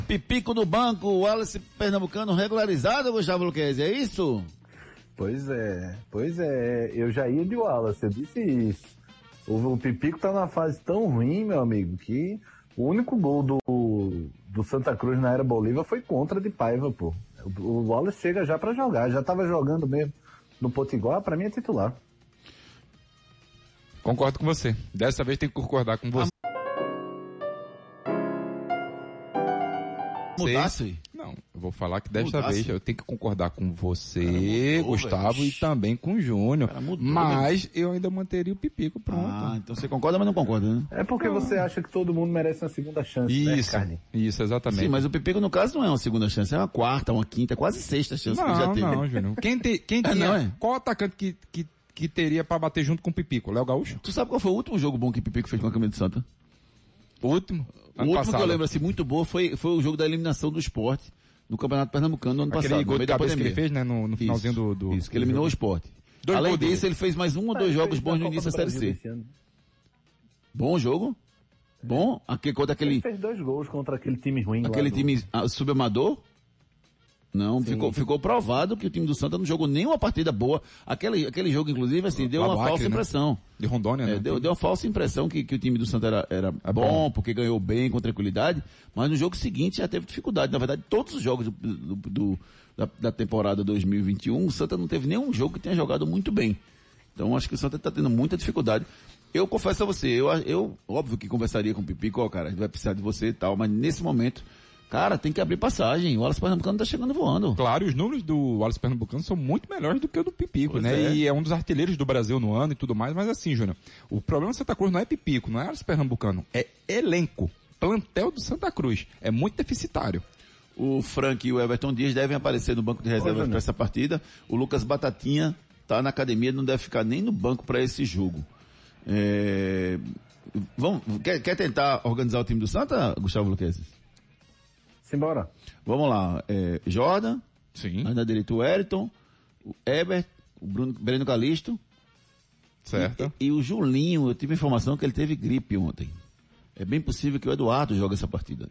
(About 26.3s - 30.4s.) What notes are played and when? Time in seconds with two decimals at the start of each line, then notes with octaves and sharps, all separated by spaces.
26.44 F5
26.55 C5
26.66 C#5
26.76 C#3 F#3 B3 D#4 C#5
27.41 D5
28.05 C#3 F3 G#3 C#4 E4 E5
28.70 F5
29.34 E3 G3 B3 D4 G5
29.47 F#5
29.61 F5
29.73 F#5
29.99 G5
30.15 A5